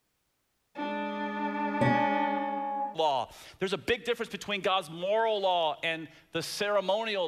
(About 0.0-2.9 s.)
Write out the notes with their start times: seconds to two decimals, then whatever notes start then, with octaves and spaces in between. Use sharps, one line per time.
0.76 G#3 D4
1.81 C#4